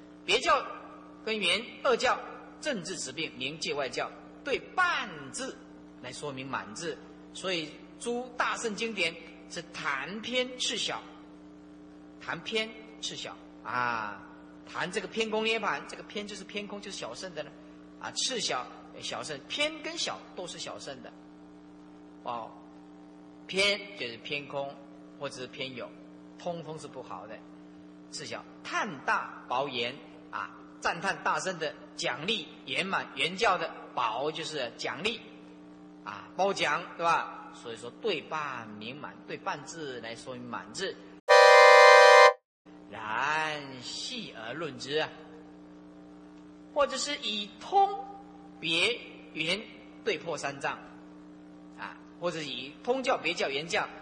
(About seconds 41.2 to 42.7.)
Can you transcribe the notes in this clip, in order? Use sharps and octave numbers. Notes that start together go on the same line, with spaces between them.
B4 C5 D5 D#5 G5 C6